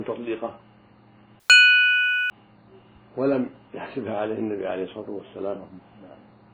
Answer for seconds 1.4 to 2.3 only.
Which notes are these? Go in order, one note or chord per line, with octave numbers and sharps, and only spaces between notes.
F#6 D#7 F#7